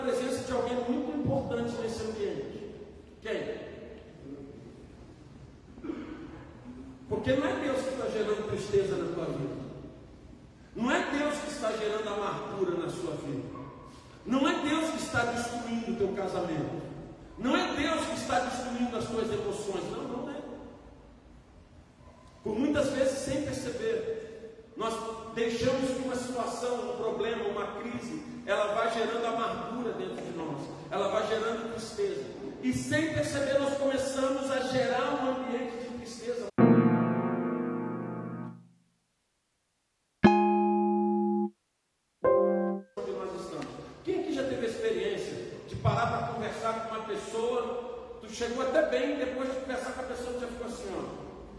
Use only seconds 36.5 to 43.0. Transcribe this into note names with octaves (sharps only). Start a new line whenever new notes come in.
B2 D#3 F3 A3 A#3
G#3 F4 G#5
G3 F4 C5 C#5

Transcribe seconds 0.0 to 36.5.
presença de alguém muito importante nesse ambiente. Quem? Porque não é Deus que está gerando tristeza na tua vida. Não é Deus está gerando amargura na sua vida. Não é Deus que está destruindo o teu casamento. Não é Deus que está destruindo as tuas emoções. Não, não é. Por muitas vezes, sem perceber, nós deixamos que uma situação, um problema, uma crise, ela vai gerando amargura dentro de nós, ela vai gerando tristeza. E sem perceber, nós começamos a gerar um ambiente de tristeza